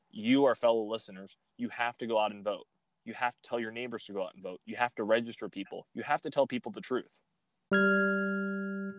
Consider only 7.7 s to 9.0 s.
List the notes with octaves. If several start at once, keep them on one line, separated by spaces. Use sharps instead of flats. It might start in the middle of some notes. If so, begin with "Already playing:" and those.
G3 F6 G#6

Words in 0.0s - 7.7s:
You, our fellow listeners, you have to go out and vote. You have to tell your neighbors to go out and vote. You have to register people. You have to tell people the truth.